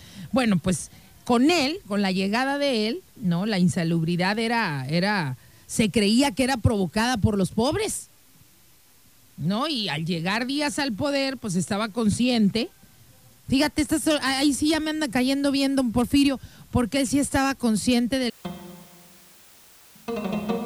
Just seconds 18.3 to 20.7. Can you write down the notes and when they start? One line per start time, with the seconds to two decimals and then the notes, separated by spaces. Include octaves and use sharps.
18.45 F3
20.08 A#3
20.17 G#3
20.25 F#3
20.33 F3 G#3
20.49 F#3 A#3